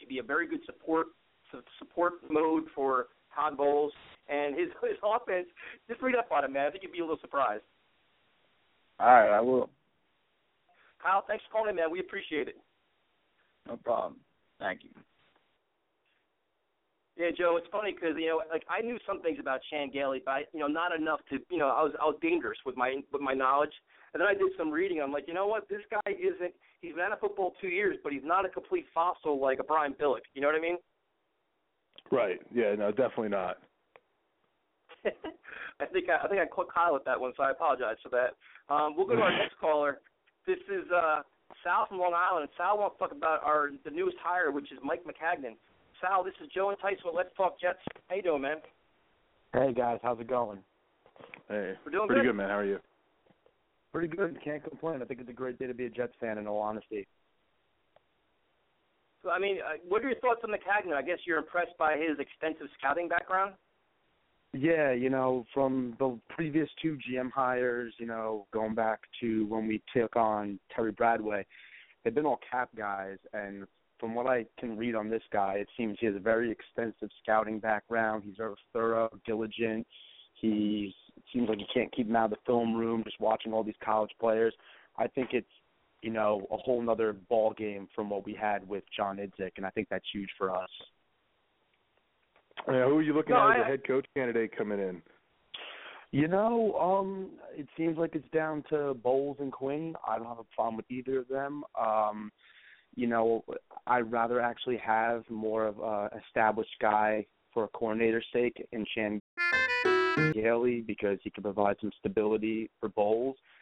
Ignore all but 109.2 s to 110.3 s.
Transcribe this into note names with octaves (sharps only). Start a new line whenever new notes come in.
F4
C5 A6
B4
E4 F#4
D#3 F4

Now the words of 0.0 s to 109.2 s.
He'd be a very good support su- support mode for Todd Bowles and his his offense. Just read up on him, man. I think you'd be a little surprised. All right, I will. Kyle, thanks for calling in, man. We appreciate it. No problem. Thank you. Yeah, Joe, it's funny because you know, like I knew some things about Chan Gailey, but I, you know, not enough to, you know, I was I was dangerous with my with my knowledge. And then I did some reading. I'm like, you know what? This guy isn't. He's been out of football two years, but he's not a complete fossil like a Brian Billick. You know what I mean? Right. Yeah. No, definitely not. I think I, I think I caught Kyle with that one, so I apologize for that. Um, we'll go to our next caller. This is uh, Sal from Long Island, Sal wants to talk about our the newest hire, which is Mike Maccagnan. Sal, this is Joe and Tyson with Let's Talk Jets. How you doing, man? Hey guys, how's it going? Hey. We're doing Pretty good. good, man. How are you? Pretty good. Can't complain. I think it's a great day to be a Jets fan. In all honesty. So, I mean, uh, what are your thoughts on Maccagnan? I guess you're impressed by his extensive scouting background. Yeah, you know, from the previous two GM hires, you know, going back to when we took on Terry Bradway, they've been all cap guys, and from what I can read on this guy, it seems he has a very extensive scouting background. He's very thorough, diligent. He seems like he can't keep him out of the film room, just watching all these college players. I think it's you know a whole nother ball game from what we had with John Idzik, and I think that's huge for us. Yeah, who are you looking No, at as I- a head coach candidate coming in? You know, um, it seems like it's down to Bowles and Quinn. I don't have a problem with either of them. Um, you know, I'd rather actually have more of a established guy for a coordinator's sake in Chan